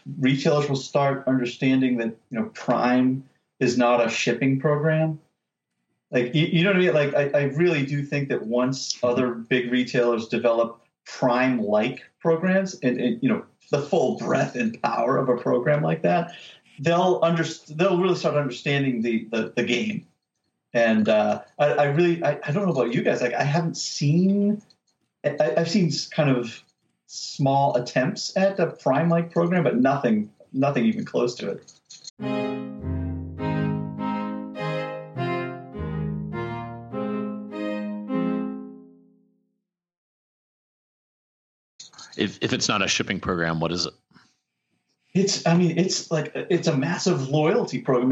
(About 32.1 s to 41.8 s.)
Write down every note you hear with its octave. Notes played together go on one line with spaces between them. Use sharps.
C3 G#3 C4 G#4 D#5
F2 C3 D#3
G#2 D#3 G#3 C4 D#4
G#3 C4 D#4
D#3 C4 G#4 C5 D#5
C3 F3 C4 F4
D#2 D#3 G#3
A#2 A#3 F4
C3 G#3 C4
G#3 D#4 C5 D#5
F3 G#3 C4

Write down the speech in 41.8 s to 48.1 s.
If if it's not a shipping program, what is it? It's I mean it's like it's a massive loyalty program.